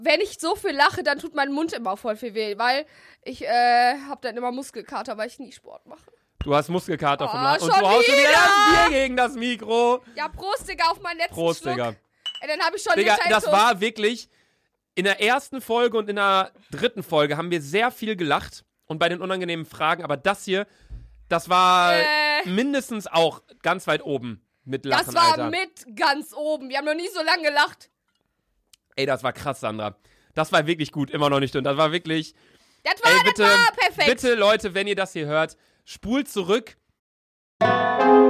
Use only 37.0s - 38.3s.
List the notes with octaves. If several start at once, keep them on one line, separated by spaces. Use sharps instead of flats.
A3 B3 F5
C4 G#4